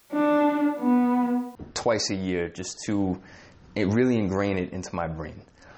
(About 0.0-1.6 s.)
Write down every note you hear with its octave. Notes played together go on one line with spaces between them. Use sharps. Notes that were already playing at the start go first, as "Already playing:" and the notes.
D4
B3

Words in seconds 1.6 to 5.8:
twice a year just to it really ingrain it into my brain.